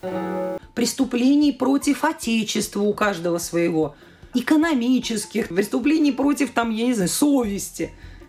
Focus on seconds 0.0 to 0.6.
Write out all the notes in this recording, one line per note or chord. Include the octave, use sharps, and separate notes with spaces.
E3 F#3 A3 G#4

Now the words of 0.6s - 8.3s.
преступлений против Отечества у каждого своего, экономических, преступлений против, там, я не знаю, совести.